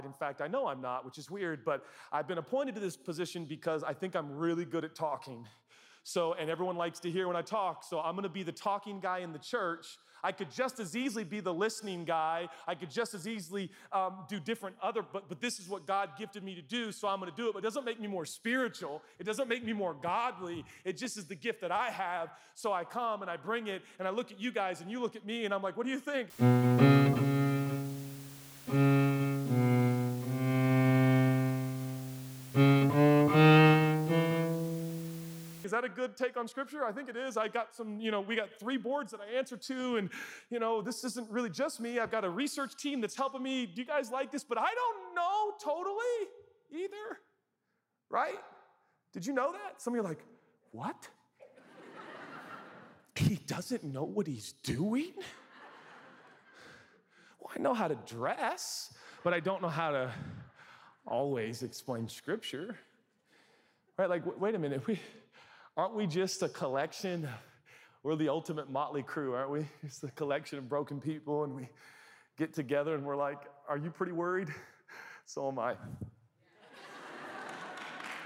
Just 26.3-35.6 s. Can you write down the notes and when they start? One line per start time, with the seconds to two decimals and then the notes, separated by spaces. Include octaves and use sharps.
26.40 B2
26.79 C#3
27.17 C#3
28.70 C#3
29.47 B2
30.25 C3
32.55 C#3
32.93 D3
33.31 D#3
34.08 E3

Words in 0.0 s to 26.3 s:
In fact, I know I'm not, which is weird, but I've been appointed to this position because I think I'm really good at talking. So, and everyone likes to hear when I talk. So I'm gonna be the talking guy in the church I could just as easily be the listening guy. I could just as easily um, do different other, but, but this is what God gifted me to do, so I'm gonna do it. But it doesn't make me more spiritual. It doesn't make me more godly. It just is the gift that I have. So I come and I bring it and I look at you guys and you look at me and I'm like, what do you think?